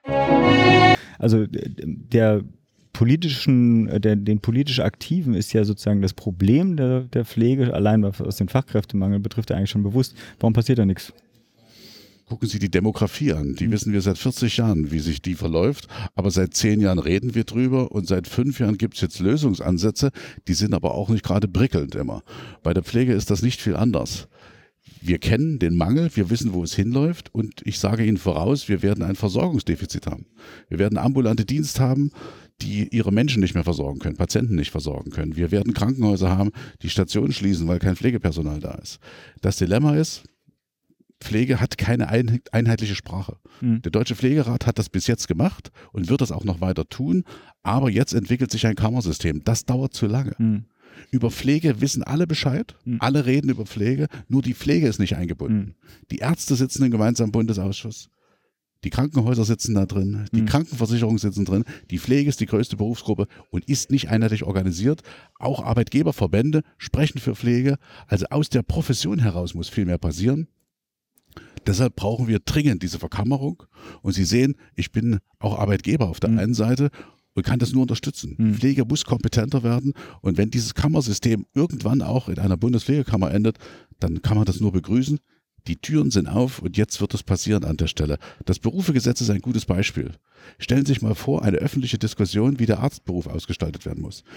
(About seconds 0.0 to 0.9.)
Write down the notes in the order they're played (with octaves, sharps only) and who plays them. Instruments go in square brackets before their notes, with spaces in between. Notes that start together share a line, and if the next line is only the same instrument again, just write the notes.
[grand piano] C#2 [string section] C#4
[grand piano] C#3 E3 B3 E4
[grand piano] A1 [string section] F#4
[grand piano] A2 E3 C#4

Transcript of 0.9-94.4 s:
Also der politischen, der, den politisch Aktiven ist ja sozusagen das Problem der, der Pflege, allein was den Fachkräftemangel betrifft, ja eigentlich schon bewusst. Warum passiert da nichts? Gucken Sie die Demografie an. Die mhm. wissen wir seit 40 Jahren, wie sich die verläuft. Aber seit zehn Jahren reden wir drüber und seit fünf Jahren gibt es jetzt Lösungsansätze. Die sind aber auch nicht gerade prickelnd immer. Bei der Pflege ist das nicht viel anders. Wir kennen den Mangel, wir wissen, wo es hinläuft und ich sage Ihnen voraus, wir werden ein Versorgungsdefizit haben. Wir werden ambulante Dienst haben, die ihre Menschen nicht mehr versorgen können, Patienten nicht versorgen können. Wir werden Krankenhäuser haben, die Stationen schließen, weil kein Pflegepersonal da ist. Das Dilemma ist, Pflege hat keine einheitliche Sprache. Mhm. Der Deutsche Pflegerat hat das bis jetzt gemacht und wird das auch noch weiter tun, aber jetzt entwickelt sich ein Kammersystem. Das dauert zu lange. Mhm. Über Pflege wissen alle Bescheid, mhm. alle reden über Pflege, nur die Pflege ist nicht eingebunden. Mhm. Die Ärzte sitzen im gemeinsamen Bundesausschuss. Die Krankenhäuser sitzen da drin, die mhm. Krankenversicherungen sitzen drin, die Pflege ist die größte Berufsgruppe und ist nicht einheitlich organisiert. Auch Arbeitgeberverbände sprechen für Pflege. Also aus der Profession heraus muss viel mehr passieren. Deshalb brauchen wir dringend diese Verkammerung. Und Sie sehen, ich bin auch Arbeitgeber auf der mhm. einen Seite und kann das nur unterstützen. Mhm. Pflege muss kompetenter werden. Und wenn dieses Kammersystem irgendwann auch in einer Bundespflegekammer endet, dann kann man das nur begrüßen. Die Türen sind auf und jetzt wird es passieren an der Stelle. Das Berufegesetz ist ein gutes Beispiel. Stellen Sie sich mal vor, eine öffentliche Diskussion, wie der Arztberuf ausgestaltet werden muss.